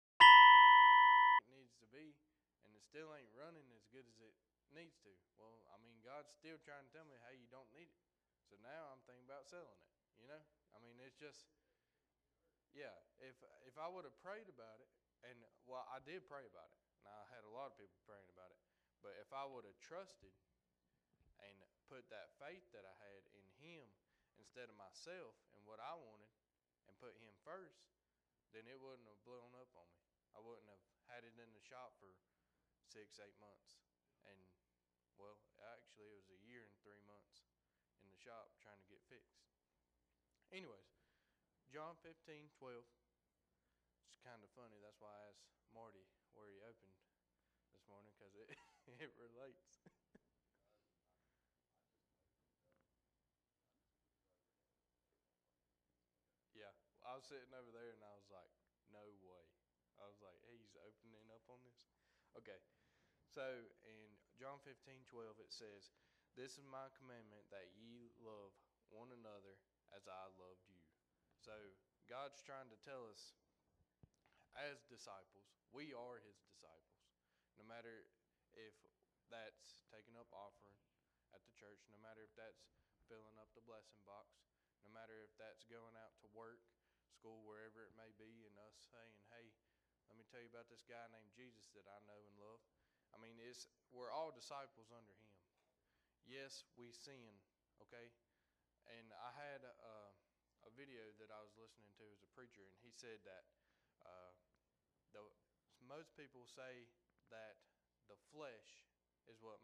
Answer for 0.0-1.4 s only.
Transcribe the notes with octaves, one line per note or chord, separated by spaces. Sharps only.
A#5 B5 A6 B6 F#7 G7